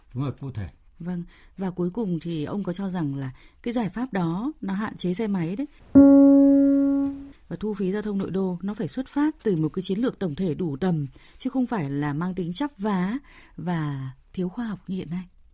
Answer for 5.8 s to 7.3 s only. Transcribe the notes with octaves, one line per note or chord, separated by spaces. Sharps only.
C#4